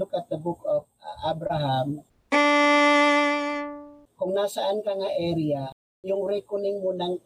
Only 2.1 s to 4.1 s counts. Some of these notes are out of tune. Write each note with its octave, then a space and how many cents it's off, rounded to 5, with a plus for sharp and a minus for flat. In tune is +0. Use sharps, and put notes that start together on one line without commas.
D4 -15